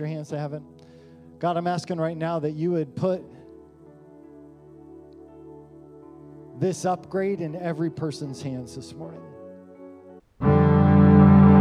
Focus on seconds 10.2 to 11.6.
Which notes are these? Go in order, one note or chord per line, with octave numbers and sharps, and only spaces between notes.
F2 D3 G3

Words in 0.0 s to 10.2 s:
your hands to heaven? God, I'm asking right now that you would put this upgrade in every person's hands this morning.